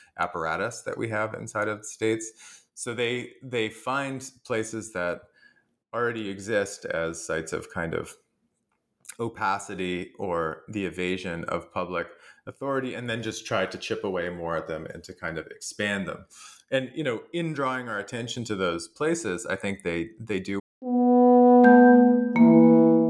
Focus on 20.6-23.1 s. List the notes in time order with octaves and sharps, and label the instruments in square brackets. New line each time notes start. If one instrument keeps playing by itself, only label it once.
[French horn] B3
[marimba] A3 G6
[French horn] E3 [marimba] A#3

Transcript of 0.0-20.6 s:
apparatus that we have inside of the states. So they they find places that already exist as sites of kind of opacity or the evasion of public authority and then just try to chip away more at them and to kind of expand them. And you know in drawing our attention to those places i think they they do